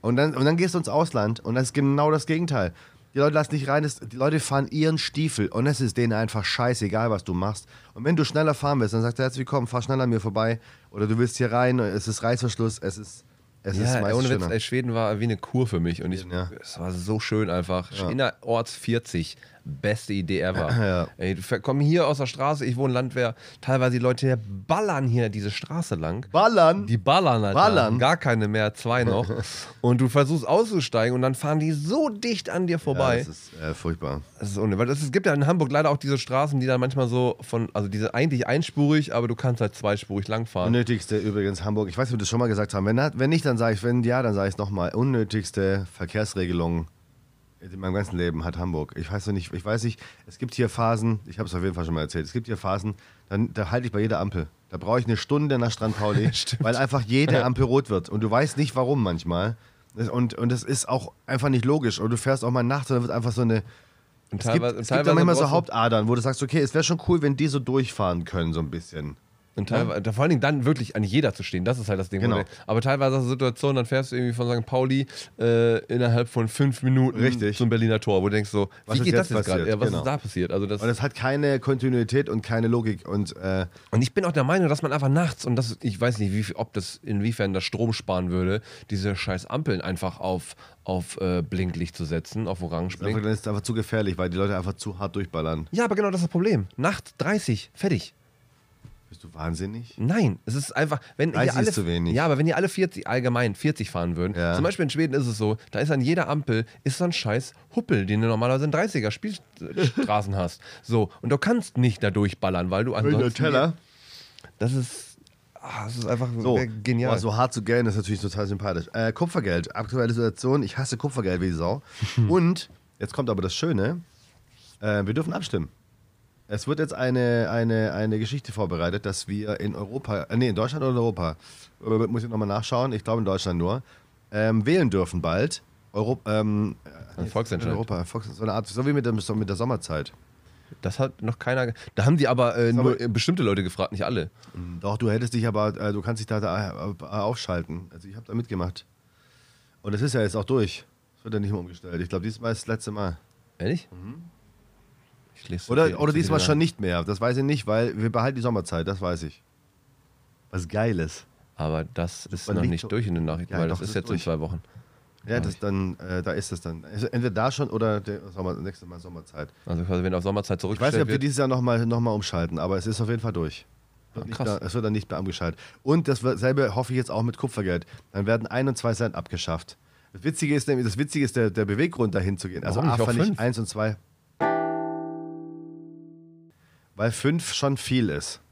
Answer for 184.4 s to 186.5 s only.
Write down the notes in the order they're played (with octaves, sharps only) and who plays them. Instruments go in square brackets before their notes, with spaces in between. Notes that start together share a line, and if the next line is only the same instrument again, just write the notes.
[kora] E3 D4 G4